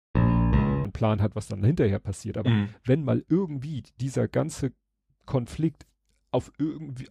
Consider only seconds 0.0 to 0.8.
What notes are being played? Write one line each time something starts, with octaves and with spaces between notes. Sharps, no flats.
A#1
C#2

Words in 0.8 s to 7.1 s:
einen Plan hat, was dann hinterher passiert. Aber mhm. wenn mal irgendwie dieser ganze Konflikt auf irgendwie